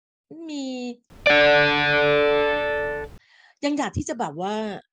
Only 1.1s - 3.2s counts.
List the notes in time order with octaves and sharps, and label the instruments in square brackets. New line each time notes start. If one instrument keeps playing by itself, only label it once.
[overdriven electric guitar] A4 D5